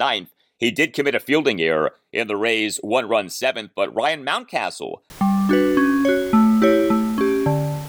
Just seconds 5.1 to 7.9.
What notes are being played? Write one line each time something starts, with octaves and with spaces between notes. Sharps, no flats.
G3
D4 F#4 B4
C#4
F#4 C#5
A3
E4 G4 C#5
A3
C#4 G4
D3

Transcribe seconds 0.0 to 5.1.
ninth. He did commit a fielding error in the Rays' one run seventh, but Ryan Mountcastle